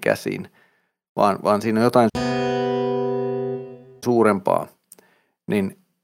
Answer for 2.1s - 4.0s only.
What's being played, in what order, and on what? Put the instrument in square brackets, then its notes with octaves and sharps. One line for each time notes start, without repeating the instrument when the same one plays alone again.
[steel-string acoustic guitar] C3 B3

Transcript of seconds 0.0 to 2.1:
käsin, vaan, vaan siinä on jotain